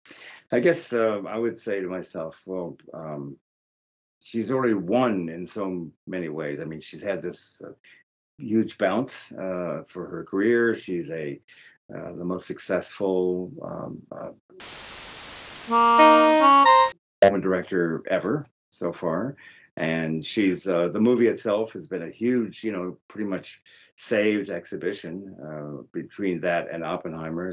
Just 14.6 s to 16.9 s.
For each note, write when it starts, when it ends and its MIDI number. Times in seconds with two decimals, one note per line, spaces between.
15.71 16.29 58
15.99 16.44 63
16.41 16.64 61
16.66 16.83 72
16.66 16.85 82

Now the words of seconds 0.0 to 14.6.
I guess um, I would say to myself, well, um, she's already won in so many ways. I mean, she's had this uh, huge bounce uh, for her career. She's a uh, the most successful um, uh,